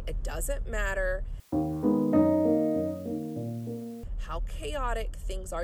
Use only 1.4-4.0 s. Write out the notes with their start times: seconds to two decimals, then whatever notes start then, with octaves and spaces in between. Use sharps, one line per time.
1.52 D#2
1.83 D#3 G#3 B3
2.13 F#2 D#4
2.44 D#3 A#3
2.75 F#2
3.05 D#3 A#3
3.36 A#2
3.67 A#3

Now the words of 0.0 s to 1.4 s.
It doesn't matter